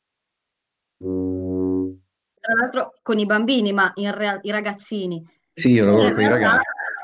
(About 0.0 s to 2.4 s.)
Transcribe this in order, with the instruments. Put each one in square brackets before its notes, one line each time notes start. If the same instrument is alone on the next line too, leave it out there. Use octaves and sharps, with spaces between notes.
[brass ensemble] F#2